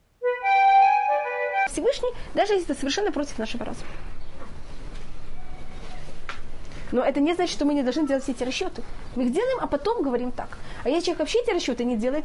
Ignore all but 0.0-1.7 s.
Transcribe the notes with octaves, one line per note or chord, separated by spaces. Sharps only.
B4
G5
G#5
D5
B4
G5